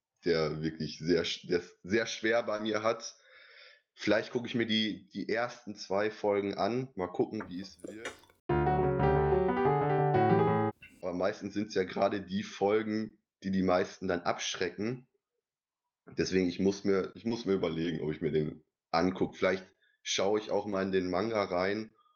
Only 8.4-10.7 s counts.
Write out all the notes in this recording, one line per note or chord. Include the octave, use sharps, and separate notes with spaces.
D2 F4
F#3 F#4
F#4
C#3
D2 G4
D3
F#3
B3
G4
D3 G#4
D3
G4
D3
A2 F#4
E3 G4
G#4
A2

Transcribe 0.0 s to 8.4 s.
der wirklich sehr, der sehr schwer bei mir hat. Vielleicht gucke ich mir die, die ersten zwei Folgen an, mal gucken, wie es wird.